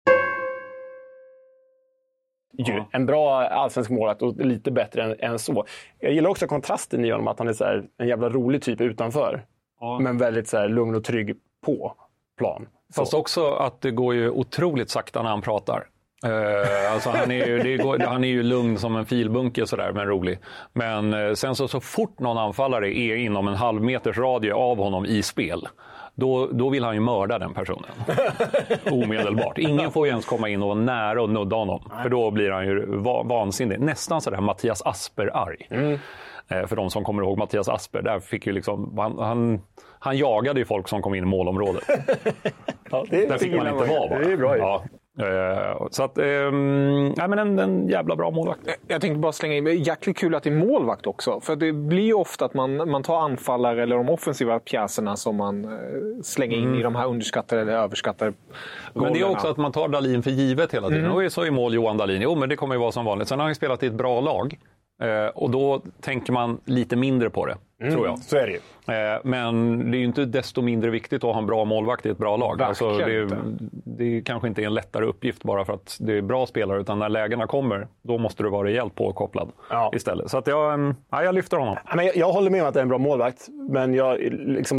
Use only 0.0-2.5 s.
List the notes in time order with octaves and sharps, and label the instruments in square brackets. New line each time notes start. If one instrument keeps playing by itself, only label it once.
[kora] C5 C#5